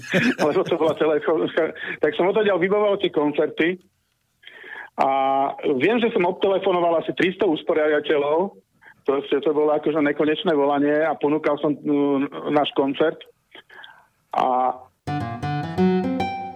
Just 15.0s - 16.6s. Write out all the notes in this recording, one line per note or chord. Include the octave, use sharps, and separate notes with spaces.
D3
A#2
D3
E3
F#3
C4
G5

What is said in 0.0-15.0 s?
lebo to bola telefón, tak som odtiaľ vybavoval tie koncerty A viem, že som obtelefonoval asi 300 usporiadateľov, proste to bolo akože nekonečné volanie a ponúkal som náš koncert. A